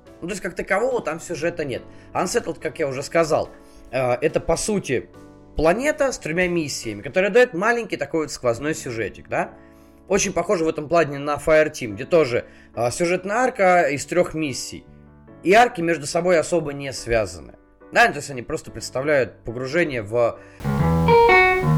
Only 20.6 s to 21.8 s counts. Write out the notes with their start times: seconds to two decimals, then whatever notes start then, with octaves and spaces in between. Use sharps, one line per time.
20.65 C#2
20.80 E2
21.08 A#4
21.29 F#4
21.63 D#2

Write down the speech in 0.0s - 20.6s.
Ну, то есть, как такового там сюжета нет. Unsettled, как я уже сказал, а, это, по сути, планета с тремя миссиями, которая дает маленький такой вот сквозной сюжетик, да? Очень похоже в этом плане на Fireteam, где тоже э, сюжетная арка из трех миссий. И арки между собой особо не связаны. Да, то есть они просто представляют погружение в,